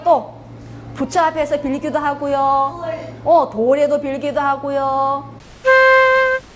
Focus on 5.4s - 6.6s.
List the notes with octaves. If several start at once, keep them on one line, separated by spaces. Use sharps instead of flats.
C5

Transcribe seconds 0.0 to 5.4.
또 부처 앞에서 빌기도 하고요. 어, 돌에도 빌기도 하고요.